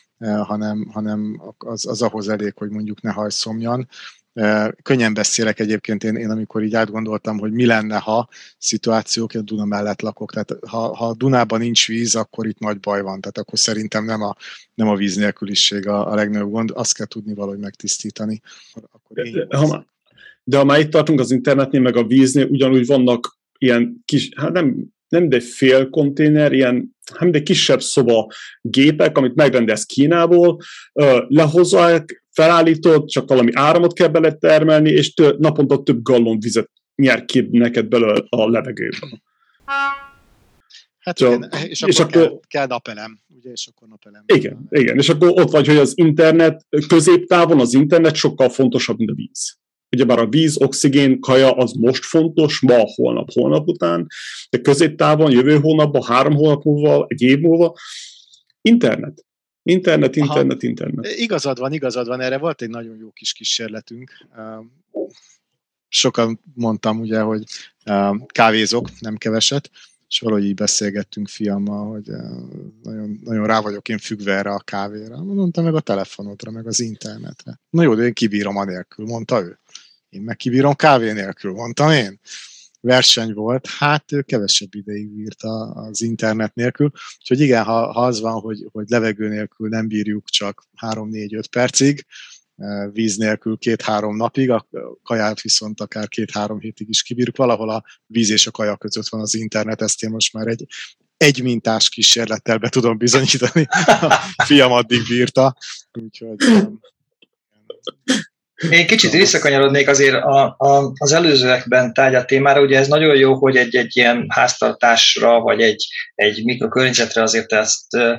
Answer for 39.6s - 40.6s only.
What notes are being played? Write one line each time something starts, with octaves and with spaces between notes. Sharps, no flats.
C#4